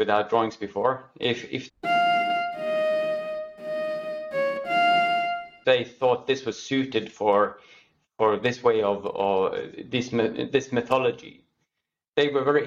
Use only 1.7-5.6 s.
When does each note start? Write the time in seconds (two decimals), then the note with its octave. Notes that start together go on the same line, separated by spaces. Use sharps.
1.85 F5
2.56 D#5
3.62 D#5
4.32 C#5
4.68 F5